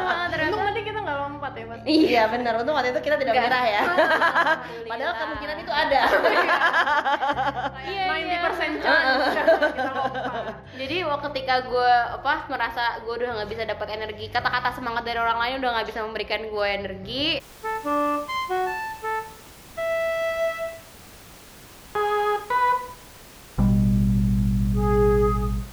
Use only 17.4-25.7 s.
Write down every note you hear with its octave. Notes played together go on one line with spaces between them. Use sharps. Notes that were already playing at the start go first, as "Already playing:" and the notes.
A4
D4
C6
F#4
A5
A4
E5
G#4
B4
A1 B2 G3
G#4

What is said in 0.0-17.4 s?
Untung tadi kita nggak lompat ya Mas. Iya benar untung waktu itu kita tidak Enggak. merah ya. Padahal kemungkinan itu ada. Iya, iya. 90% chance. Kita lompat. Jadi waktu ketika gue apa merasa gue udah nggak bisa dapat energi kata-kata semangat dari orang lain udah nggak bisa memberikan gue energi.